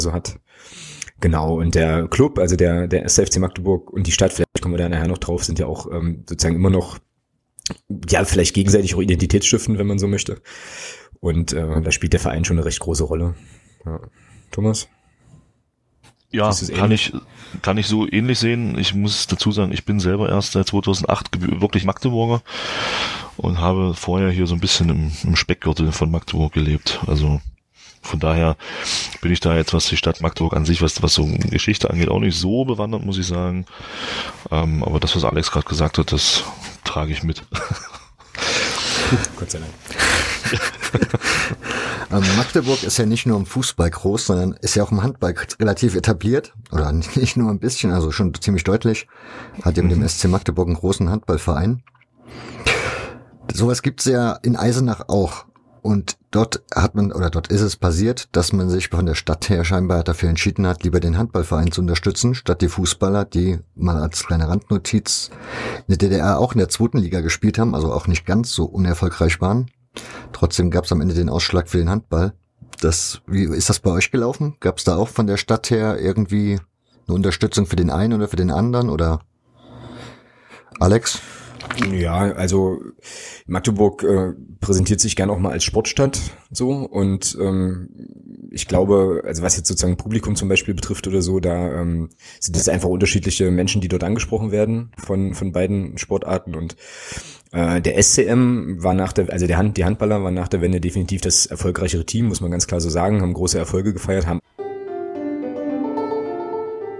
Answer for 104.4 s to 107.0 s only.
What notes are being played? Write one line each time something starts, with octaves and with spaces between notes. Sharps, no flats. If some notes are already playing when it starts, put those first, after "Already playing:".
G4
F4
D4
B3
D4
C4
A4
A4
A4
F4
A4
A4
G4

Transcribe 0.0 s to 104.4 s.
so hat. Genau, und der Club, also der, der SFC Magdeburg und die Stadt, vielleicht kommen wir da nachher noch drauf, sind ja auch ähm, sozusagen immer noch, ja, vielleicht gegenseitig auch Identitätsstiften, wenn man so möchte. Und äh, da spielt der Verein schon eine recht große Rolle. Ja. Thomas? Ja, kann ich, kann ich so ähnlich sehen. Ich muss dazu sagen, ich bin selber erst seit 2008 wirklich Magdeburger und habe vorher hier so ein bisschen im, im Speckgürtel von Magdeburg gelebt. Also von daher bin ich da jetzt, was die Stadt Magdeburg an sich, was, was so Geschichte angeht, auch nicht so bewandert, muss ich sagen. Ähm, aber das, was Alex gerade gesagt hat, das trage ich mit. Gott sei Dank. ähm, Magdeburg ist ja nicht nur im Fußball groß, sondern ist ja auch im Handball relativ etabliert. Oder nicht nur ein bisschen, also schon ziemlich deutlich. Hat ja mit dem mhm. SC Magdeburg einen großen Handballverein. Sowas gibt's ja in Eisenach auch. Und dort hat man, oder dort ist es passiert, dass man sich von der Stadt her scheinbar dafür entschieden hat, lieber den Handballverein zu unterstützen, statt die Fußballer, die mal als kleine Randnotiz in der DDR auch in der zweiten Liga gespielt haben, also auch nicht ganz so unerfolgreich waren. Trotzdem gab es am Ende den Ausschlag für den Handball. Das, wie ist das bei euch gelaufen? Gab es da auch von der Stadt her irgendwie eine Unterstützung für den einen oder für den anderen oder Alex? Ja, also Magdeburg äh, präsentiert sich gern auch mal als Sportstadt so und ähm, ich glaube, also was jetzt sozusagen Publikum zum Beispiel betrifft oder so, da ähm, sind es einfach unterschiedliche Menschen, die dort angesprochen werden von von beiden Sportarten und äh, der SCM war nach der, also der Hand, die Handballer waren nach der Wende definitiv das erfolgreichere Team, muss man ganz klar so sagen, haben große Erfolge gefeiert, haben